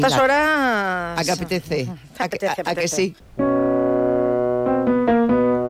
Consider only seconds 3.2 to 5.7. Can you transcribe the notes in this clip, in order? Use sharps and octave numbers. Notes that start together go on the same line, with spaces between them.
B2 C#4
C4
B3
A#3
B2 B3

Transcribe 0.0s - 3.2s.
Estas horas... ¿A qué apetece? ¿A, apetece, ¿A, que sí?